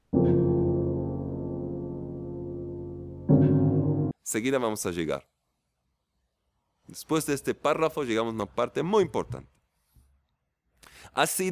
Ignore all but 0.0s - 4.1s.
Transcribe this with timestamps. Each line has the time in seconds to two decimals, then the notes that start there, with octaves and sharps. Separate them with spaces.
0.13 F#1 F2 F3
3.29 G#1 F#2 D3 F#3 C#4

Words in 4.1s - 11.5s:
enseguida vamos a llegar. Después de este párrafo llegamos a una parte muy importante. Así